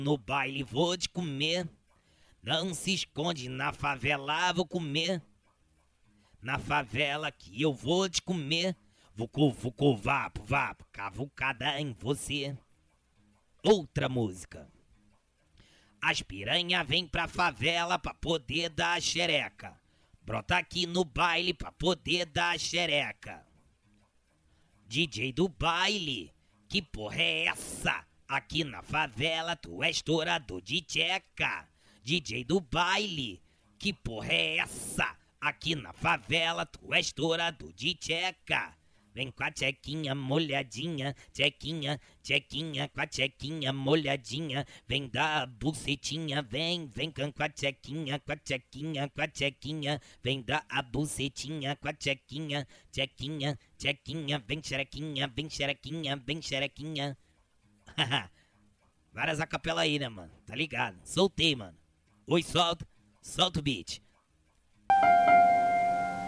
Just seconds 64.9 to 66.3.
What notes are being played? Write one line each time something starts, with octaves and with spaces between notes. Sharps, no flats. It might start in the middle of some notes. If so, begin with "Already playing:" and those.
Already playing: G5
F5
F5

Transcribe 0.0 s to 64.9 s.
no baile, vou te comer. Não se esconde na favela, vou comer. Na favela que eu vou te comer. Vucu, vucu, vapo, vapo, cavucada em você outra música. As piranha vem pra favela pra poder dar xereca. Brota aqui no baile pra poder dar xereca. DJ do baile, que porra é essa? Aqui na favela tu és estourador de tcheca. DJ do baile, que porra é essa? Aqui na favela tu és estourador de tcheca. Vem com a tchequinha molhadinha, tchequinha, tchequinha, com a tchequinha molhadinha. Vem da bucetinha, vem, vem com a tchequinha, com a tchequinha, com a tchequinha. Vem da a bucetinha, com a tchequinha, tchequinha, tchequinha. Vem xerequinha, vem xerequinha, vem xerequinha. Várias acapela aí, né, mano? Tá ligado? Soltei, mano. Oi, solta, solta o beat.